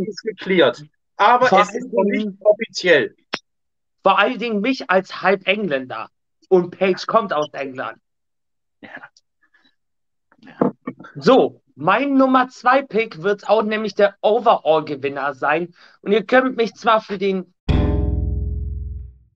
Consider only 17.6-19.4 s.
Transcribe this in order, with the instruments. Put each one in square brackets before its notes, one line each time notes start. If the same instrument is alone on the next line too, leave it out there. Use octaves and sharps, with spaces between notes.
[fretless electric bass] B1 E2 G#2 D3